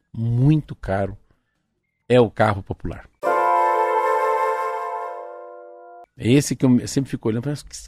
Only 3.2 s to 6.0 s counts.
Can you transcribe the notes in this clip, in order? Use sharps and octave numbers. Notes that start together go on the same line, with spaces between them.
F4 A4 B4 C5 D5